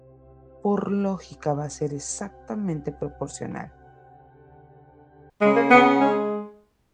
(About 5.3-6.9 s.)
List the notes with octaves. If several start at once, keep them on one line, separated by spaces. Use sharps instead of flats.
C#3 G#3
A#3
C#3 B3
B3
G#3 C#4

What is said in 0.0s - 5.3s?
por lógica va a ser exactamente proporcional.